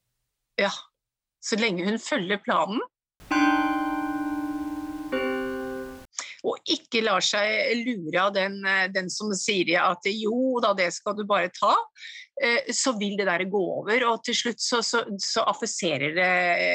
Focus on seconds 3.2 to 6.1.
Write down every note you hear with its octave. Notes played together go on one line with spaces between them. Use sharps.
D4 D#4 G5 C6 F#6 G6
C4 G4 C5 F#6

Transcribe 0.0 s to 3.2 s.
Ja, så lenge hun følger planen,